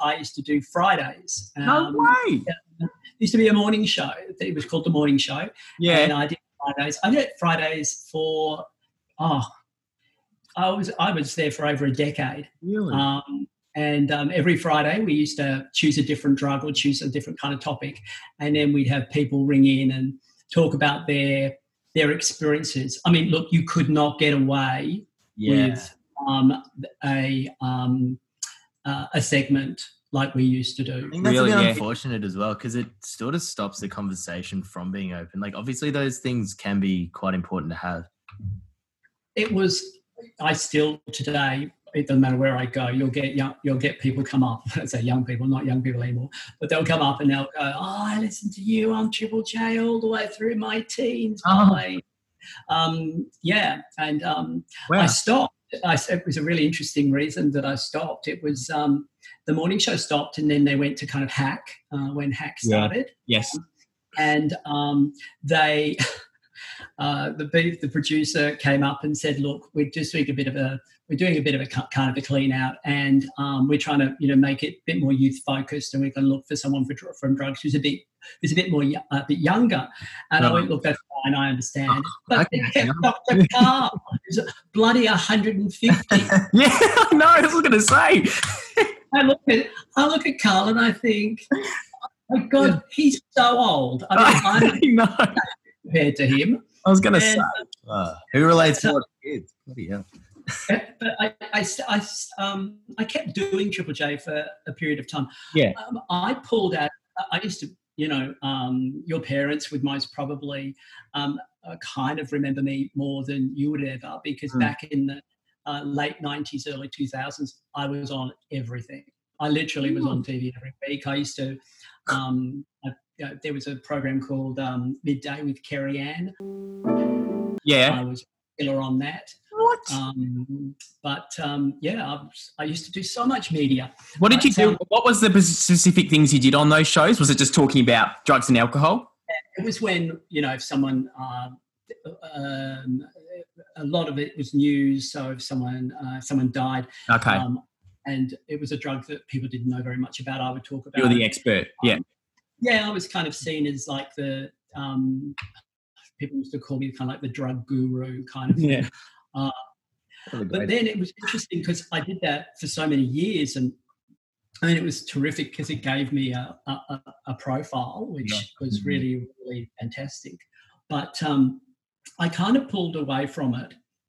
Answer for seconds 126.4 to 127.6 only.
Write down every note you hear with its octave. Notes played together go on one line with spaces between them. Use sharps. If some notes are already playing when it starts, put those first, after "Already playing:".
Already playing: G3
B2 A3 E4 A4 D5
A3
G3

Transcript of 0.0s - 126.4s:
I used to do Fridays. no Um, way. used to be a morning show. It was called the Morning Show. Yeah, and I did Fridays. I did Fridays for oh, I was I was there for over a decade. really. Um, and um, every Friday we used to choose a different drug or choose a different kind of topic, and then we'd have people ring in and talk about their their experiences. I mean, look, you could not get away Yeah. with um, a um, uh, a segment like we used to do. I think that's Really, yeah. unfortunate as well because it sort of stops the conversation from being open. Like, obviously, those things can be quite important to have. it was i still today it doesn't matter where i go you'll get young you'll get people come up i say young people not young people anymore but they'll come up and they'll go oh i listened to you on triple j all the way through my teens Oh. Um, yeah, and um, Wow. I stopped. I, it was a really interesting reason that I stopped. It was um, the morning show stopped, and then they went to kind of hack uh, when hack Yeah. started, Yes. and um, they. Uh, the beef, the producer came up and said, "Look, we're just doing a bit of a we're doing a bit of a kind of a clean out, and um, we're trying to you know make it a bit more youth focused, and we're going to look for someone for, from drugs who's a bit who's a bit more a bit younger." And I went, "Look, that's fine, I understand." But okay. they kept Dr. Karl, who's bloody 150. Yeah, I know. I was going to say. I look at I look at Karl and I think, oh my God, he's so old. I mean, I'm I know. Compared to him. I was going to say. Ah, who relates to kids? Bloody hell. but I, I, I, um, I kept doing Triple J for a period of time. Yeah. Um, I pulled out, I used to, you know, um, your parents would most probably um, uh, kind of remember me more than you would ever because Mm. back in the uh, late 90s, early 2000s, I was on everything. I literally was on TV every week. I used to, um, I, you know, there was a program called um, Midday with Kerri-Anne.